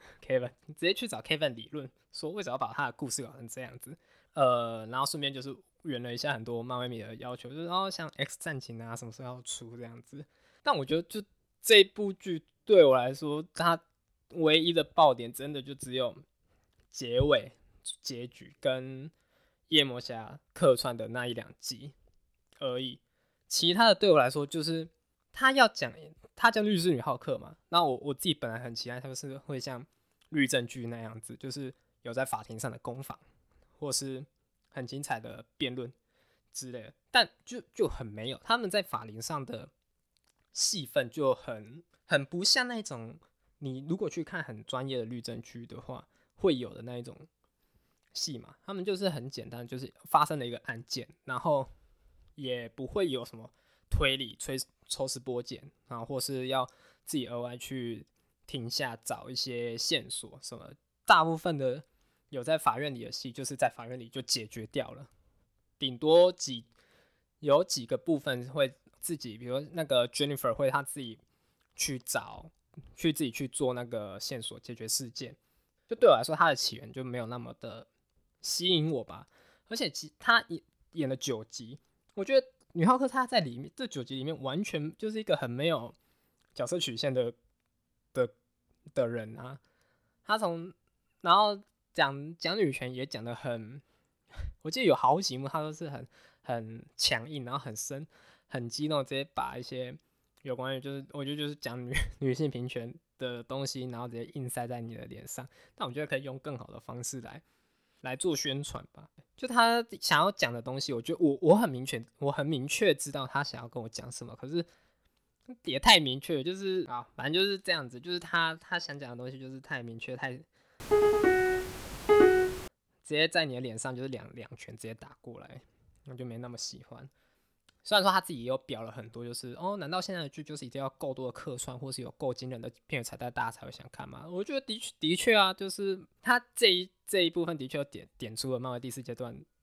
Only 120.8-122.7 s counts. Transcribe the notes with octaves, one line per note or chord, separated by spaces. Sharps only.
G#4
G#4
G#4
F#4
G#4
F#4